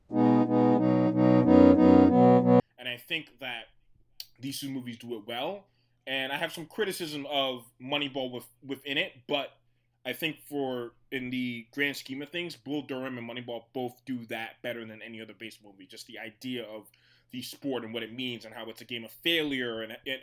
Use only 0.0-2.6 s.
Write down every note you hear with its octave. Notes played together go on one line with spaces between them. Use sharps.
B2 G#3 B3 D#4
B2 G#3 B3 D#4
B2 F#3 D#4
B2 F#3 D#4
F#2 F#3 B3 D#4
F#2 F#3 B3 D#4
B2 F#3 B3
B2 F#3 B3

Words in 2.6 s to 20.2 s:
And I think that these two movies do it well. And I have some criticism of Moneyball with within it, but I think for in the grand scheme of things, Bull Durham and Moneyball both do that better than any other baseball movie. Just the idea of the sport and what it means, and how it's a game of failure, and and,